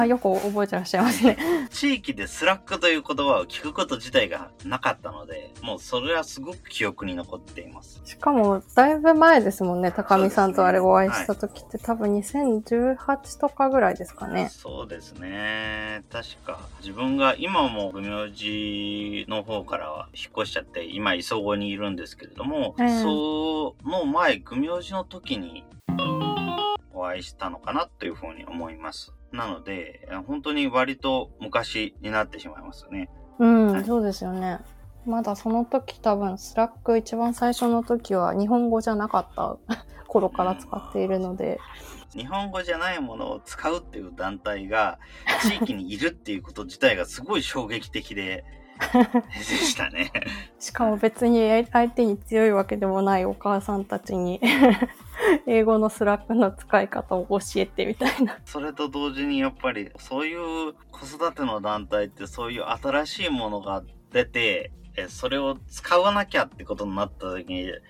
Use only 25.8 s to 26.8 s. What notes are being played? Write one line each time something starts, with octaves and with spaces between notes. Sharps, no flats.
F2
C#5
D#3 C5
F2 G#4
F2 G4
F4
G#4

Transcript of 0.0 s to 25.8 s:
あ、よく覚えてらっしゃいますね。地域でスラックという言葉を聞くこと自体がなかったので、もうそれはすごく記憶に残っています。しかも、だいぶ前ですもんね。高見さんとあれお会いした時って、多分2018とかぐらいですかね。そうですね。確か、自分が今も弘明寺の方からは引っ越しちゃって、今磯子にいるんですけれども、ええその前、弘明寺の時に